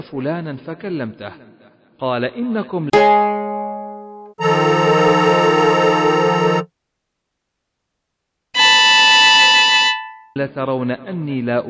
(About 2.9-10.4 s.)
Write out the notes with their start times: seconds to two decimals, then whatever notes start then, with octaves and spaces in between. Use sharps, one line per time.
2.93 G#3 G#4 C#5 G#5
4.40 D#3 F3 A4 A#5
8.57 A5 B5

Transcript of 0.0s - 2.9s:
فلانا فكلمته. قال إنكم